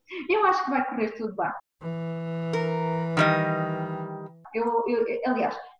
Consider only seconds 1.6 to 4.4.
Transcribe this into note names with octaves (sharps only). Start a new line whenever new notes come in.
E3
A#4
D#3 G3 D#5